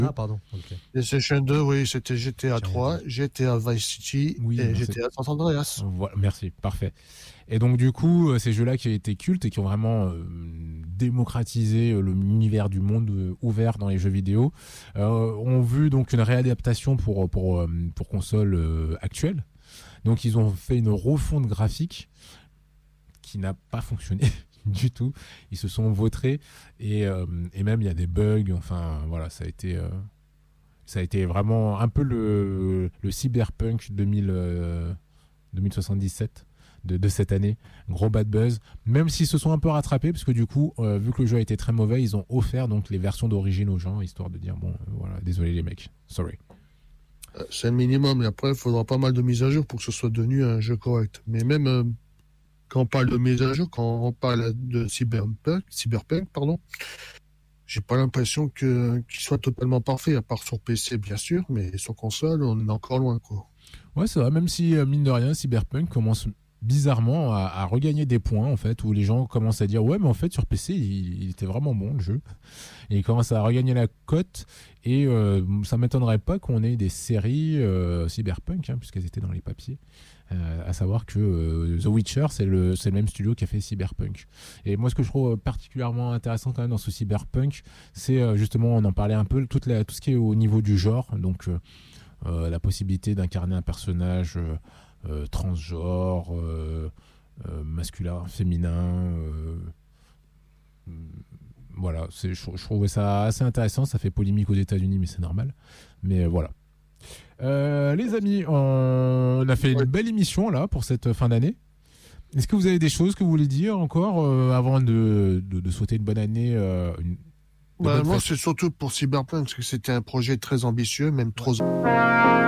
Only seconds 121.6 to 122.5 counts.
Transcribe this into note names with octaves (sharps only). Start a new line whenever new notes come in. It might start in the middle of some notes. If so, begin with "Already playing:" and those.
Already playing: C3 F3 C4 D#4 G#4
C3 A#3
F3 C4 D#4 G#4